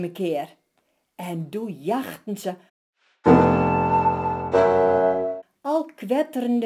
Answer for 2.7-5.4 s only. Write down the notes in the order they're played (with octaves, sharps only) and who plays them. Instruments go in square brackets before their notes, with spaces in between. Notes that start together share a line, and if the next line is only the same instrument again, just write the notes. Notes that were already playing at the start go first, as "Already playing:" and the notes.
[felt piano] F1 B3 [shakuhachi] A5
[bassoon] F#2 [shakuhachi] E5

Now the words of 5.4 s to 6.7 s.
al kwetterende